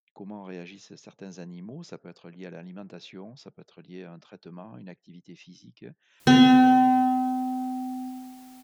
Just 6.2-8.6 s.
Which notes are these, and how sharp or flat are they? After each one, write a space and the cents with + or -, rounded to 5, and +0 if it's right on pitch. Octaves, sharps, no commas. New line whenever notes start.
C4 -40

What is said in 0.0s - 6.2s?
comment réagissent certains animaux. Ça peut être lié à l'alimentation. Ça peut être lié à un traitement, une activité physique.